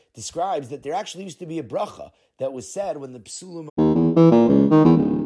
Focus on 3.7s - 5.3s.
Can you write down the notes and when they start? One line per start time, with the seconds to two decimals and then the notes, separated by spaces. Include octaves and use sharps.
3.78 D#2
3.95 E2
4.16 E3
4.31 A#2
4.49 C#2
4.71 D#3
4.85 E2
4.97 D1